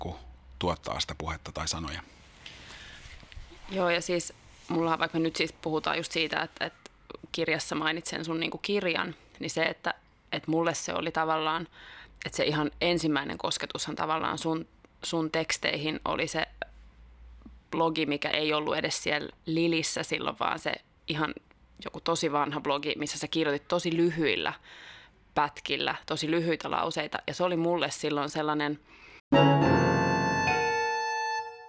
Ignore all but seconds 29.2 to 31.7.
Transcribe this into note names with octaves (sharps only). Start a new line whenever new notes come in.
D3 C#4 E4 B4 A#5
F#1 F#2 C3 E3 F4 A5
A#4 F#5 D#7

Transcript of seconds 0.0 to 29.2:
kuin tuottaa sitä puhetta tai sanoja. Joo, ja siis mulla vaikka nyt siis puhutaan just siitä, että, että kirjassa mainitsen sun niin kirjan, niin se, että, että mulle se oli tavallaan, että se ihan ensimmäinen kosketushan tavallaan sun, sun teksteihin oli se blogi, mikä ei ollut edes siellä Lilissä silloin, vaan se ihan joku tosi vanha blogi, missä sä kirjoitit tosi lyhyillä pätkillä, tosi lyhyitä lauseita. Ja se oli mulle silloin sellainen,